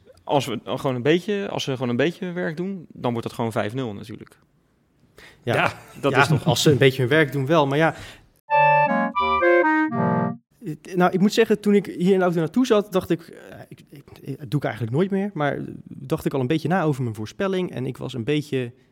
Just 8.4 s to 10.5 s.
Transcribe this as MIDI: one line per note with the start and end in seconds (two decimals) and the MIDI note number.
8.51 8.84 50
8.51 8.84 73
8.51 8.84 74
8.51 8.84 81
8.87 9.06 54
8.87 9.06 56
8.87 9.06 58
8.87 9.06 61
8.87 9.06 73
9.16 9.37 39
9.16 9.37 83
9.16 9.37 86
9.42 9.62 65
9.42 9.62 72
9.42 9.62 73
9.63 9.83 63
9.90 10.29 45
9.90 10.29 48
9.90 10.29 51
9.90 10.29 53
9.90 10.29 55
9.90 10.29 58